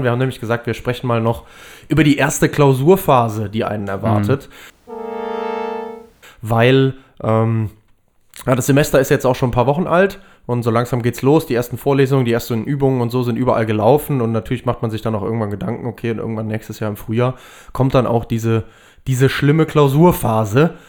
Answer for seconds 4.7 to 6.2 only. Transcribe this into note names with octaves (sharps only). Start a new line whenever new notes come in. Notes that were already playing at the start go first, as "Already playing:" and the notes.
G#3 A#3 G#4 A4